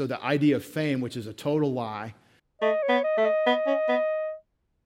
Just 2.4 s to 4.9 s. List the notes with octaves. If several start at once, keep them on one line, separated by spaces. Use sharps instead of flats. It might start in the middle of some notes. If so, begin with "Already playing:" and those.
A3 D#5
C#5
B3
D#5
A3 E5
D#5
B3
C#4
B3